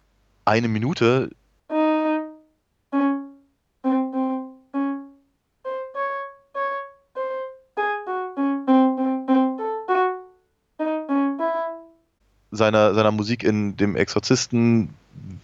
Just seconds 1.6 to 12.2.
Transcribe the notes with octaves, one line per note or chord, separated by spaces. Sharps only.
D#4
C#4
C4
C4
C#4
C5
C#5
C#5
C5
G#4
F#4
C#4
C4
C4
C4
A4
F#4
D#4
C#4
E4